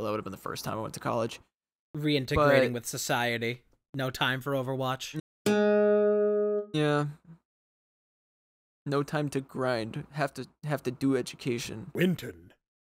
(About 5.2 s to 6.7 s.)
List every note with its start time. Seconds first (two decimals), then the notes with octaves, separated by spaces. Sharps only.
5.46 G#3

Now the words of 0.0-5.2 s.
That would have been the first time I went to college. Reintegrating but, with society. No time for Overwatch.